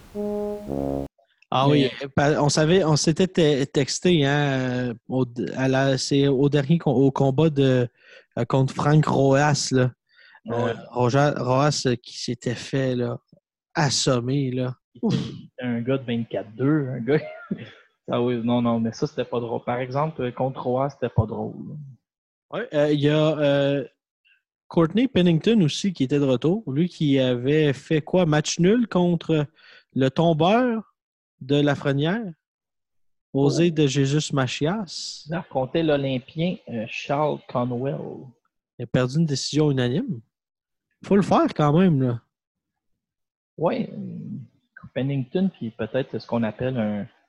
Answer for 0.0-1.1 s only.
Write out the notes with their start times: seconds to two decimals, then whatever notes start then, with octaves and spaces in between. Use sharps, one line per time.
0.15 G#3
0.68 C#2